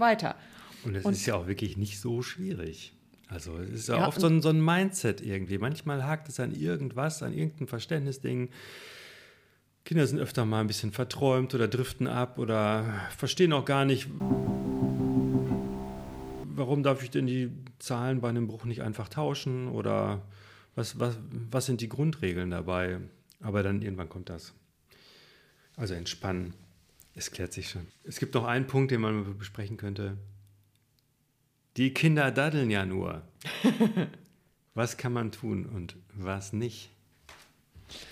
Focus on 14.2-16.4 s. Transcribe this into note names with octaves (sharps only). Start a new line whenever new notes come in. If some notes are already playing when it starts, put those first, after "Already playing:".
Already playing: C2 G3
C2
C2
C3
C2
C3
C2
C2
C2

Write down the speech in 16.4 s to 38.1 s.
warum darf ich denn die Zahlen bei einem Bruch nicht einfach tauschen oder was, was, was sind die Grundregeln dabei? Aber dann irgendwann kommt das. Also entspannen. Es klärt sich schon. Es gibt noch einen Punkt, den man besprechen könnte. Die Kinder daddeln ja nur. was kann man tun und was nicht?